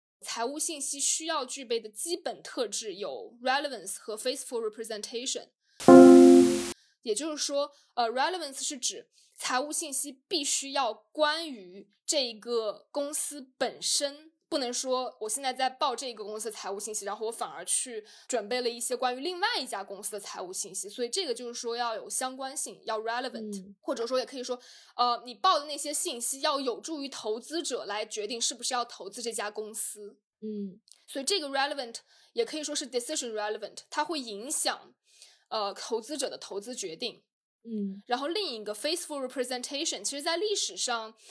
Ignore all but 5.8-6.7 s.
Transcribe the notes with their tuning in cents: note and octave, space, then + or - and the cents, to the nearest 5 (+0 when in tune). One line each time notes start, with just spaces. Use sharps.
A3 -15 C4 +10 F4 +0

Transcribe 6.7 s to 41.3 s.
也就是说，呃，relevance 是指财务信息必须要关于这一个公司本身，不能说我现在在报这个公司的财务信息，然后我反而去准备了一些关于另外一家公司的财务信息，所以这个就是说要有相关性，要 relevant，、嗯或者说也可以说，呃，你报的那些信息要有助于投资者来决定是不是要投资这家公司。嗯所以这个 relevant 也可以说是 decision relevant，它会影响 呃投资者的投资决定。嗯然后另一个 faithful representation，其实在历史上